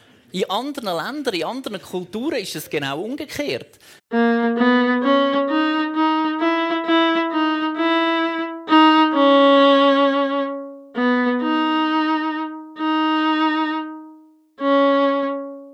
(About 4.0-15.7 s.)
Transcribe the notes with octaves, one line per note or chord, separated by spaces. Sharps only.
A#3
B3
C#4
D#4
D#4
E4
E4
D#4
E4
D#4
C#4
B3
D#4
D#4
C#4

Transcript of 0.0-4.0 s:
In anderen Ländern, in anderen Kulturen ist es genau umgekehrt.